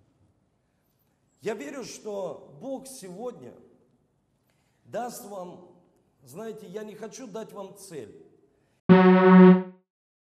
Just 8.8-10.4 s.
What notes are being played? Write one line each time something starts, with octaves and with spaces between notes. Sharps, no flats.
F#3